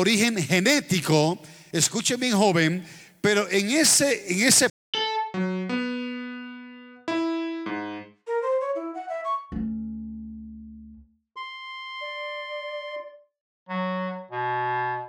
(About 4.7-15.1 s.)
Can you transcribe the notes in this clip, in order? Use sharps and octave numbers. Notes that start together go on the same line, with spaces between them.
A4
F#3
B3
E4
G#2
A#4
C5
C#5
E4
F#5
E5
C#6
D2 C#4
C6
D5
F#3
B2